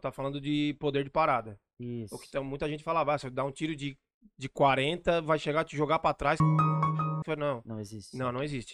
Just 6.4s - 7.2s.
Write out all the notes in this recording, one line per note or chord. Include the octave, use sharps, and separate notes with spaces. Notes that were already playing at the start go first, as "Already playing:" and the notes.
Already playing: D#3 B5 C#6
D#6
C#6
D#6